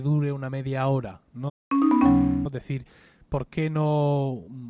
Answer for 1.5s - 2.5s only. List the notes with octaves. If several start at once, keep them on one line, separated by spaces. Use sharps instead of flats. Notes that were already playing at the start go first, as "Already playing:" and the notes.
C#4
D#4
B3
D#2 C#3 F#3 C#4